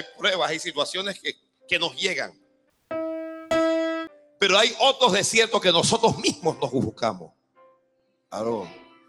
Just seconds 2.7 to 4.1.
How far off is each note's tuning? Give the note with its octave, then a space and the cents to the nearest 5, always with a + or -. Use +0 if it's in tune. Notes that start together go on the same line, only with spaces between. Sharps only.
E4 -40
E4 -25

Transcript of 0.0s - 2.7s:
pruebas, hay situaciones que, que nos llegan.